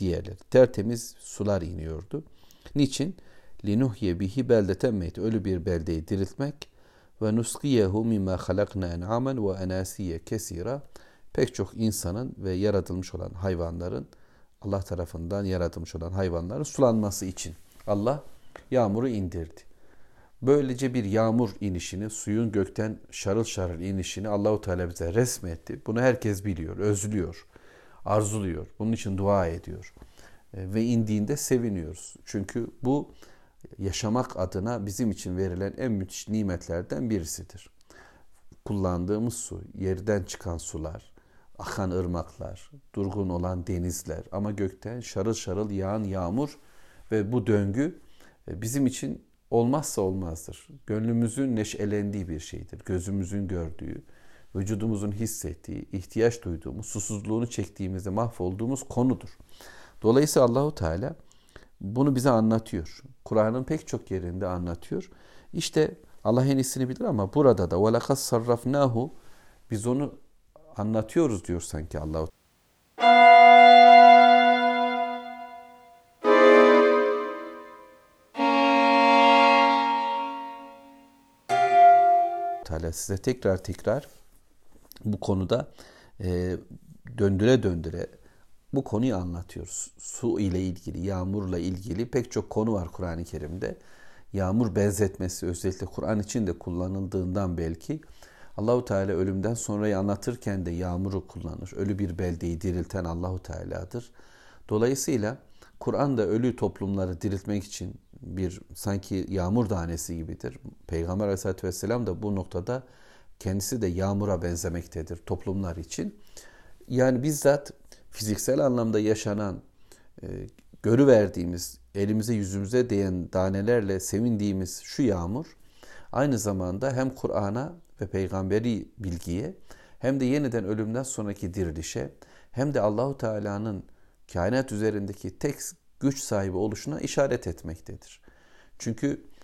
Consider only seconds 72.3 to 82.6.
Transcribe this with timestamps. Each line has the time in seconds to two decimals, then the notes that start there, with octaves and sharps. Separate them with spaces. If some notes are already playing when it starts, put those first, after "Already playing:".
72.98 B3 F5
76.24 B3 D#4 E4 G#4 C5 D5
78.36 A#3 C#4
81.49 F4 G4 F5